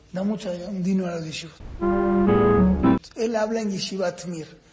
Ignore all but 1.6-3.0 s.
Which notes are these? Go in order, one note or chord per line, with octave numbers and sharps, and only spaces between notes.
G3 F4
A2 A3 B3 G#4
D2 F#3
A#2 G3 A3 C4 E4 B4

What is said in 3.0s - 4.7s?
Él habla en Yeshivat Mir,